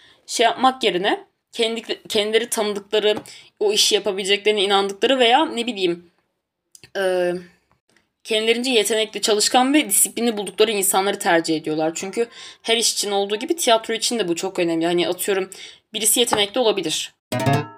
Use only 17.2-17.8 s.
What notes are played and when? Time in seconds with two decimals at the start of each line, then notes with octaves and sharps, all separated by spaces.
17.32 B2
17.40 C3
17.46 C#3
17.53 D3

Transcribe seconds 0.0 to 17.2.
şey yapmak yerine kendi kendileri tanıdıkları o işi yapabileceklerine inandıkları veya ne bileyim e, kendilerince yetenekli, çalışkan ve disiplinli buldukları insanları tercih ediyorlar. Çünkü her iş için olduğu gibi tiyatro için de bu çok önemli. Hani atıyorum birisi yetenekli olabilir.